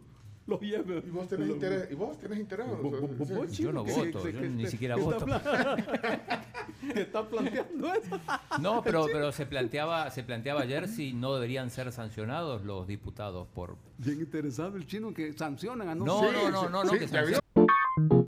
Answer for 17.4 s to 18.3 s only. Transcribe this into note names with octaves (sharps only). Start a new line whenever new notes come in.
F3 A3 D4 F4 A4
C#6 D#6 G6 A6
C6
D#3
C3 F3 A#3 F4 G#4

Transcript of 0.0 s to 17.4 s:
lo lleve. ¿Y vos tenés interés? ¿Y vos tenés interés? Vos- vos- vos- vos, Yo no que- voto, que- yo que- ni que- siquiera que voto. Está, planteando eso. No, pero, pero se planteaba, se planteaba ayer si no deberían ser sancionados los diputados por. Bien interesado el chino que sancionan a no, No, no, no, no, no, que es